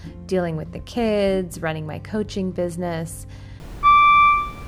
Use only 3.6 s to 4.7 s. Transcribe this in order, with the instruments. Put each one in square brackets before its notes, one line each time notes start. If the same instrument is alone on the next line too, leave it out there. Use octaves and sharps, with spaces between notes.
[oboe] D6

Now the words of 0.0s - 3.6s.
dealing with the kids, running my coaching business.